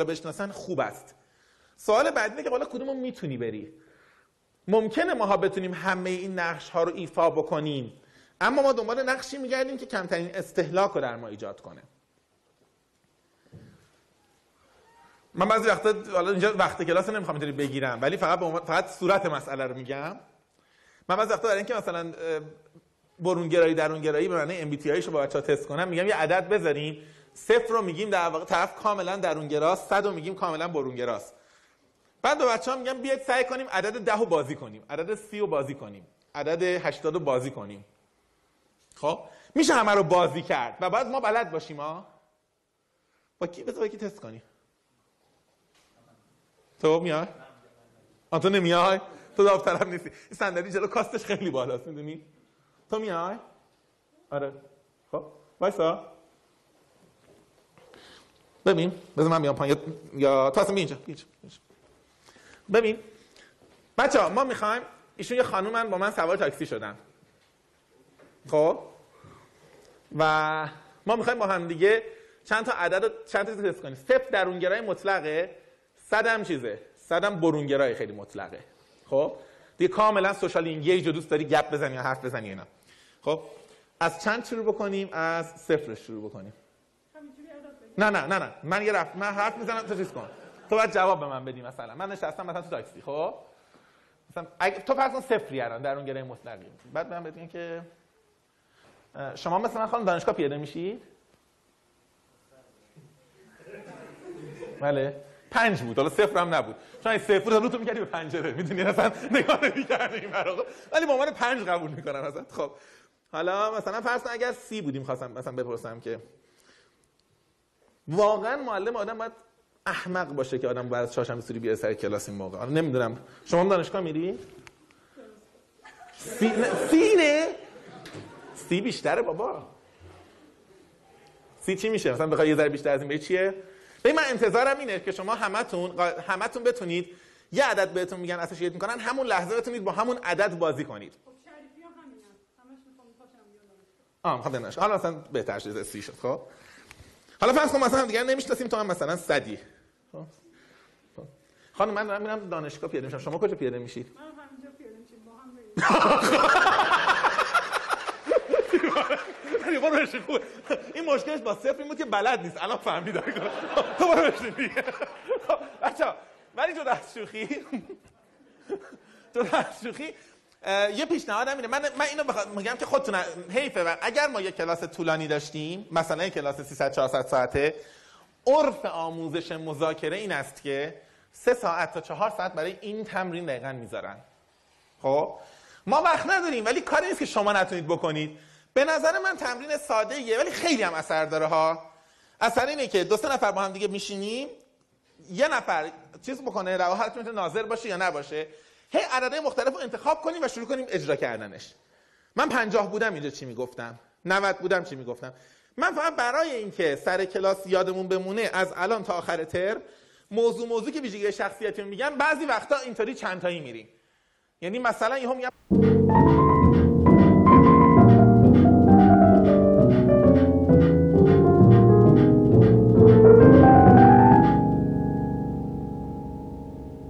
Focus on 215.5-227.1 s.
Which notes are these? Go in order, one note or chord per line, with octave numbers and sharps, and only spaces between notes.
G1 G2 D3 F3 A#3
A5
E1 D2 C#3 E3 A#5
B5
C6
B5
F1 E2 C#3 F3 A#3
A1 G2 D#3 F#3 B3 B5
C6
E2 C#3 F3 A#3 B5
C6
B5
B1 A#2 G3 A#3 F5
F5
F#1 F#2 D#3 G#3 B3
F5
G#1 G2 D#3 G3 G5
F#5
F5
E5
D2 D3 G3 D#5
D5
D5
C#2 B2 F#3 D#5
D#5
D5
F2 C#3 F3 C#5
E2 C#3 F3 B4
G1 F#2 D3 F3 G4
F4
F4
B1 A#2 G3 A#3 F4
F4
G#4
C#2 C3 D#3 G#3 B3
B1 A#2 F3 A3
B1 A#2 F3 A#3 A4
A4
A#4
F#1 F2 C3 D#3 C5
C#5
G5
F#5
C2 A#2 G3 B3 F#5
G5
G#5
A5
C#2 C#3 E3 G#5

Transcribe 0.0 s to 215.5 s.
رو بشناسن خوب است. سوال بعدی اینه که حالا کدوم رو می‌تونی بری؟ ممکنه ماها بتونیم همه این نقش ها رو ایفا بکنیم اما ما دنبال نقشی میگردیم که کمترین استهلاک رو در ما ایجاد کنه. من بعضی وقتا حالا اینجا وقت کلاس نمی‌خوام اینطوری بگیرم ولی فقط فقط صورت مسئله رو میگم. من بعضی وقتا برای اینکه مثلا اه، برونگرایی درونگرایی به معنی ام بی تی رو با بچه‌ها تست کنم میگم یه عدد بذاریم. صفر رو میگیم در واقع طرف کاملا درونگراست 100 رو میگیم کاملا برونگراست. بعد به بچه ها میگم بیاید سعی کنیم عدد ده رو بازی کنیم عدد سی رو بازی کنیم عدد 80 رو بازی کنیم. خب؟ میشه همه رو بازی کرد. و بعد ما بلد باشیم ها با کی؟ بذار با کی تست کنیم. تو میای؟ آن تو نمیای؟ تو داوطلب نیستی. این صندلی جلو کاستش خیلی بالاست می‌دونی؟ تو میای؟ آره. خب وایسا. ببین بذار من بیام پایین. یا, تو اصلا بیا اینجا. ببین بچه ها ما می‌خوایم ایشون یه خانومن با من سوار تاکسی شدن. خب؟ و ما می‌خوایم با هم دیگه چند تا عدد چند تا چیز کنیم. صفر درونگرای مطلقه. صد هم چیزه؟ صد هم برونگرای خیلی مطلقه. خب؟ دیگه کاملا سوشال اینگیج دوست داری گپ بزنی یا حرف بزنی اینا. خب؟ از چند شروع بکنیم؟ از صفرش شروع بکنیم. نه نه نه نه. من یه رفت من حرف می‌زنم تو چیز کن. تو باید جواب به من بدی مثلا. من نشستم مثلا تو تاکسی خب؟ مثلا اگه تو فرض کن صفری الان در اون گره مطلقی. بعد من بگم که شما مثلا من خانم دانشگاه پیاده میشید؟ بله. پنج بود. حالا صفر هم نبود. چون این صفر رو تو می‌کردی به پنجره. می‌دونی اصلا نگاه نمی‌کردی این برا ولی عنوان پنج قبول می‌کنم ازت. خب. حالا مثلا فرض کن اگر سی بودیم خواستم مثلا بپرسم که واقعا معلم آدم باید احمق باشه که آدم بعد چهارشنبه سوری بیاد سر کلاس این موقع. نمی‌دونم. شما هم دانشگاه میری؟ سی نه سی بیشتره بابا. سی چی میشه؟ مثلا بخوای یه ذره بیشتر از این به چیه؟ ببین من انتظارم اینه که شما همتون همتون بتونید یه عدد بهتون میگن اسوسییت می‌کنن همون لحظه بتونید با همون عدد بازی کنید. خب بیان دانشگاه آه خب حالا مثلا بهتر شده سی شد خب. حالا فرض کن مثلا دیگه نمی‌شناسیم تو هم مثلا صدی. خب. خب. خانم من دارم میرم دانشگاه پیاده میشم. شما کجا پیاده میشید؟ من همینجا پیاده میشیم با هم علی برو بشین خوبه. این مشکلش با صفر این بود که بلد نیست. الان فهمید تو برو بشین بچه‌ها ولی جدا از شوخی جدا از شوخی یه پیشنهادم اینه. من من اینو میگم که خودتون حیفه. و اگر ما یه کلاس طولانی داشتیم مثلا یه کلاس 300 400 ساعته عرف آموزش مذاکره این است که سه ساعت تا چهار ساعت برای این تمرین دقیقا می‌ذارن. خب؟ ما وقت نداریم ولی کاری نیست که شما نتونید بکنید. به نظر من تمرین ساده یه ولی خیلی هم اثر داره ها. اثر اینه که دو سه نفر با هم دیگه میشینیم. یه نفر چیز بکنه رواحت می‌تونه ناظر باشه یا نباشه هی عددهای مختلف رو انتخاب کنیم و شروع کنیم اجرا کردنش. من پنجاه بودم اینجا چی می‌گفتم؟ 90 بودم چی می‌گفتم؟ من فقط برای اینکه سر کلاس یادمون بمونه از الان تا آخر ترم موضوع موضوع که ویژگی شخصیتی میگم بعضی وقتا اینطوری چند تایی میریم. یعنی مثلا یهو میگم